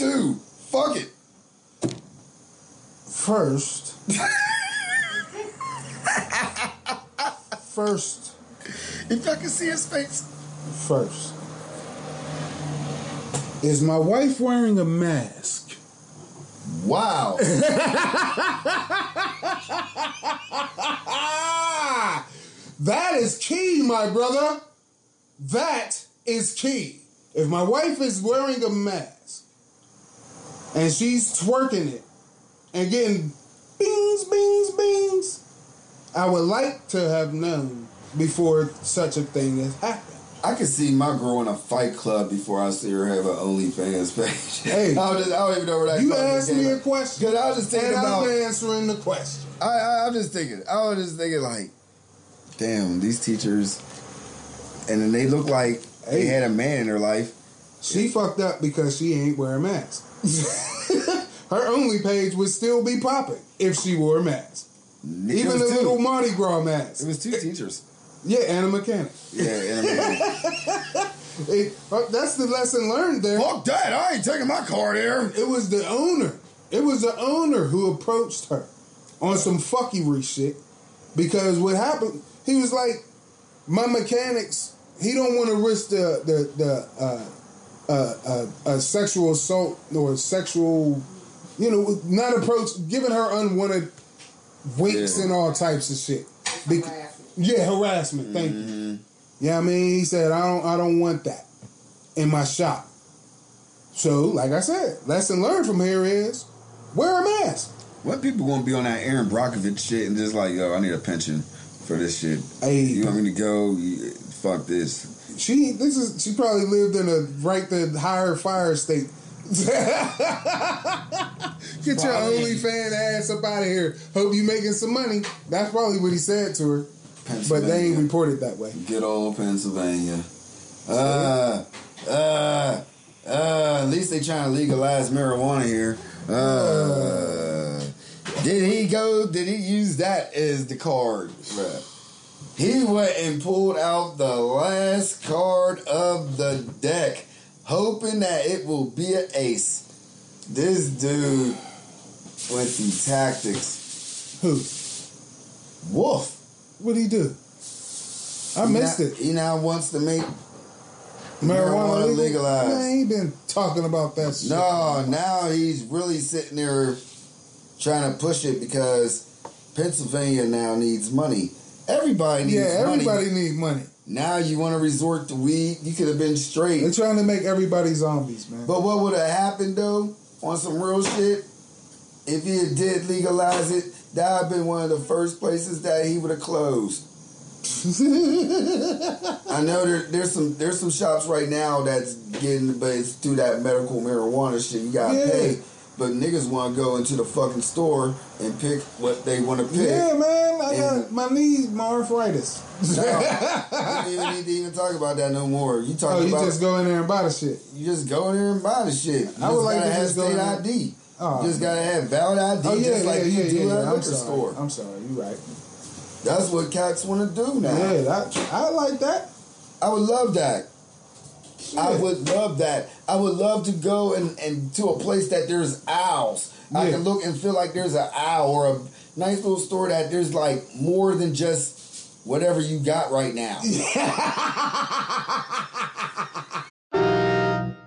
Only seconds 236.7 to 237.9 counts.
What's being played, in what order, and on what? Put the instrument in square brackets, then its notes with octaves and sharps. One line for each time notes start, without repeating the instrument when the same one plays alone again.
[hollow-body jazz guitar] B1 E3 F#4 [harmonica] D#4 F5 A#5 [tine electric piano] G4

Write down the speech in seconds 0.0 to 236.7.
too. Fuck it." First. first. If I can see his face. First. Is my wife wearing a mask? Wow. that is key, my brother. That is key. If my wife is wearing a mask and she's twerking it and getting bings, bings, bings, I would like to have known before such a thing has happened. I could see my girl in a fight club before I see her have an OnlyFans page. Hey. I, don't just, I don't even know where that You asked me a question, Because I was just thinking and about. I'm answering the question. I, I, I'm just thinking. I was just thinking like, damn, these teachers, and then they look like they had a man in their life. She fucked up because she ain't wear a mask. Her only page would still be popping if she wore a mask. Even a little Mardi Gras mask. It was two teachers. Yeah, and a mechanic. Yeah, and I'm It- uh, that's the lesson learned there. Fuck that! I ain't taking my car there. It was the owner. It was the owner who approached her on some fuckery shit. Because what happened, he was like, my mechanics, he don't want to risk the the the uh, uh, uh, uh, sexual assault or sexual, you know, not approach, giving her unwanted winks Yeah. and all types of shit. Bec- yeah, harassment. Thank you. Mm-hmm. Yeah, I mean, he said, I don't, I don't want that in my shop. So, like I said, lesson learned from here is wear a mask. What people gonna be on that Erin Brockovich shit and just like, yo, I need a pension for this shit. Hey, You want me to go? Fuck this. she, this is, she probably lived in a right to higher fire state. Get your Probably. OnlyFan ass up out of here. Hope you making some money. That's probably what he said to her, but they ain't reported that way. Good old Pennsylvania. Uh, uh, uh, at least they trying to legalize marijuana here. Uh, did he go? Did he use that as the card? He went and pulled out the last card of the deck, hoping that it will be an ace. This dude went through tactics. Who? Wolf. What'd he do? I He missed now- it. He now wants to make Marijuana, marijuana legal? legalized. Man, he been talking about that shit. No, now he's really sitting there trying to push it because Pennsylvania now needs money. Everybody needs yeah, money. everybody need money. Now you want to resort to weed? You could have been straight. They're trying to make everybody zombies, man. But what would have happened though, on some real shit, if he did legalize it, that would have been one of the first places that he would have closed. I know there, there's some there's some shops right now that's getting, but it's through that medical marijuana shit. You gotta Yeah. pay. but niggas want to go into the fucking store and pick what they want to pick. Yeah, man. I got my knees, my arthritis. No, you don't even need to even talk about that no more. You oh, talking you about just go in there and buy the shit. you just go in there and buy the shit. You I would like have just go in ID. Oh, you just gotta have valid ID, Oh yeah, just like yeah, you yeah, do yeah. at yeah. I'm liquor sorry. store. I'm sorry. You right. That's what cats want to do now. Yeah, that, I like that. I would love that. I would love that. I would love to go and, and to a place that there's owls. I can look and feel like there's an owl or a nice little store that there's like more than just whatever you got right now.